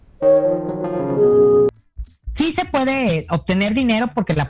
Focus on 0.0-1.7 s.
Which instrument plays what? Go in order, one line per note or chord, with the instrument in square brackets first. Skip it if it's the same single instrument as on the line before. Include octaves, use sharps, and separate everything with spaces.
[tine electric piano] D#3 [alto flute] C#5
[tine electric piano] F3
F#3
F3
C#3
[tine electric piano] B2 [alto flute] G#4
[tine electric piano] F#2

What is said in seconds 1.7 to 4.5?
Sí se puede obtener dinero porque la